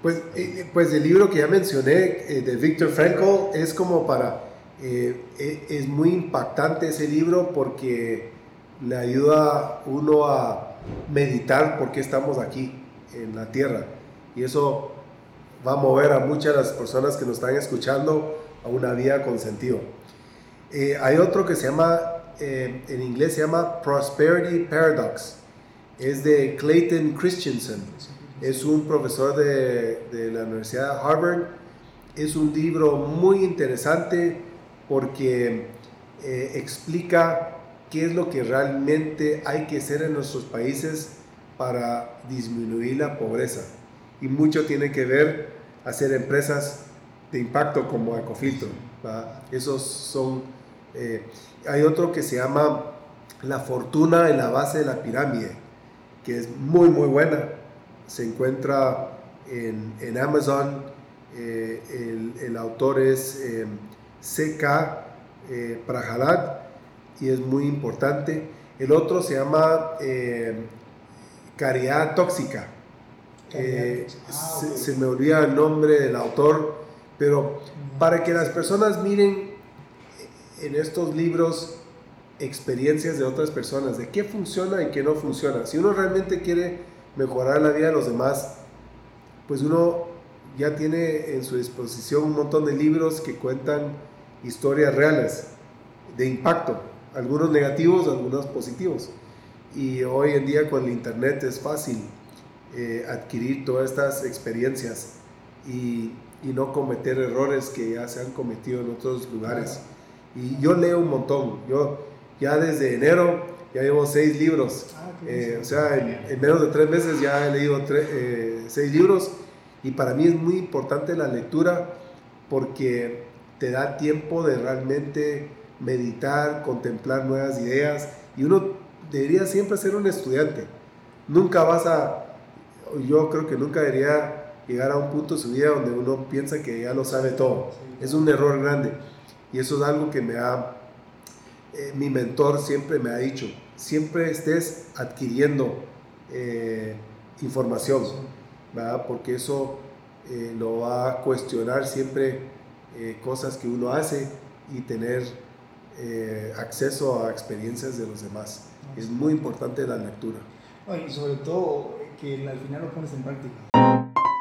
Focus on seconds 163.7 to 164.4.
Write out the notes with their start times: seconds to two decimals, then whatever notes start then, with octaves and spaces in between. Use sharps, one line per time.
163.74 B2 G#3 C4 A#5
164.16 C6
164.25 B5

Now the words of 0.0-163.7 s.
Pues, eh, pues el libro que ya mencioné eh, de Viktor Frankl es como para, eh, eh, es muy impactante ese libro porque le ayuda uno a meditar por qué estamos aquí en la tierra y eso va a mover a muchas de las personas que nos están escuchando a una vida con sentido. Eh, hay otro que se llama, eh, en inglés se llama Prosperity Paradox, es de Clayton Christensen. Es un profesor de, de la Universidad de Harvard. Es un libro muy interesante porque eh, explica qué es lo que realmente hay que hacer en nuestros países para disminuir la pobreza. Y mucho tiene que ver hacer empresas de impacto como Ecofiltro. Esos son... eh, hay otro que se llama La fortuna en la base de la pirámide, que es muy, muy buena se encuentra en, en Amazon. eh, el, el autor es eh, C.K. Prahalad y es muy importante. El otro se llama Caridad Tóxica. Eh, Ah, se, me olvida el nombre del autor, pero para que las personas miren en estos libros experiencias de otras personas, de qué funciona y qué no funciona. Si uno realmente quiere mejorar la vida de los demás, pues uno ya tiene en su disposición un montón de libros que cuentan historias reales de impacto, algunos negativos, algunos positivos. y hoy en día con el internet es fácil eh, adquirir todas estas experiencias y, y, no cometer errores que ya se han cometido en otros lugares. Y yo leo un montón, yo ya desde enero ya llevo seis libros, ah, eh, o sea, en, menos de tres meses ya he leído eh, seis libros. Y para mí es muy importante la lectura porque te da tiempo de realmente meditar, contemplar nuevas ideas. Y uno debería siempre ser un estudiante. Nunca vas a, yo creo que nunca debería llegar a un punto de su vida donde uno piensa que ya lo sabe todo. Es un error grande y eso es algo que me ha, eh, mi mentor siempre me ha dicho, siempre estés adquiriendo eh, información, ¿verdad? porque eso eh, lo va a cuestionar siempre cosas que uno hace y tener acceso a experiencias de los demás. Es muy importante la lectura. y sobre todo que al final lo pones en práctica,